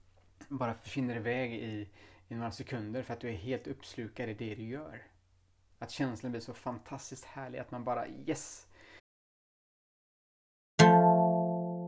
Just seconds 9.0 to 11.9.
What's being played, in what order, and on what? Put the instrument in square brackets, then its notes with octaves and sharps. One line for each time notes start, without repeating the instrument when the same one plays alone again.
[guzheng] F3 A3